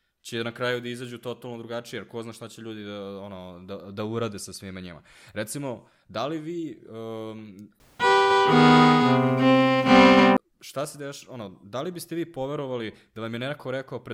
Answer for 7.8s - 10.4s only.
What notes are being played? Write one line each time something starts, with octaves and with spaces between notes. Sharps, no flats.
G4 B4
D#3 B3 G#4
C3
C4
G3 B3 C4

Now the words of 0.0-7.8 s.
će na kraju da izađu totalno drugačije, jer ko zna šta će ljudi da, ono, da, da urade sa svima njima. Recimo, da li vi, um,